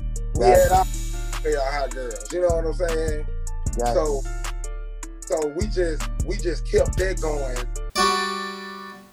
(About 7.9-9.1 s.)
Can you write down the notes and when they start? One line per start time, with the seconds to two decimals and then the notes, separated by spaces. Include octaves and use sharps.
7.96 G3 F#4 D5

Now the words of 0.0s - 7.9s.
We had our, our high girls. You know what I'm saying? So so we just we just kept that going,